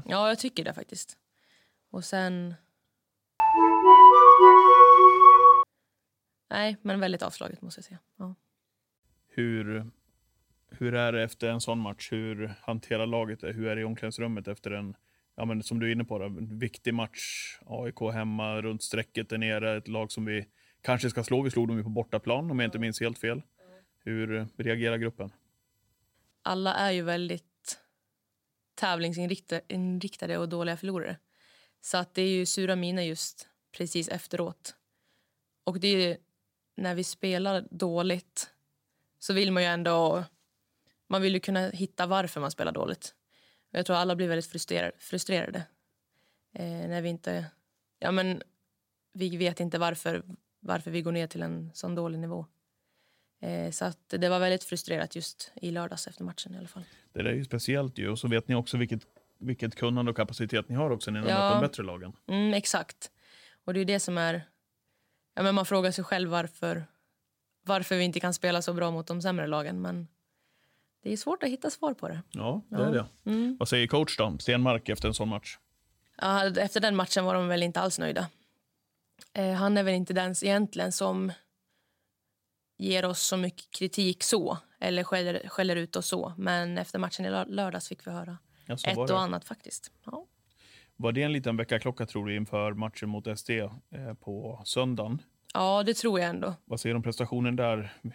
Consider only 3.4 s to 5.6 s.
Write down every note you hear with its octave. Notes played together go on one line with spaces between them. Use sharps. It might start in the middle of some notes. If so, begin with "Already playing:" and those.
Already playing: A5
E4 A4
F#4 B5
B4 D6
C#6
F#4 B5
C#6
B4
F#4
B4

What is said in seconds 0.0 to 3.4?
Ja, jag tycker det faktiskt. Och sen...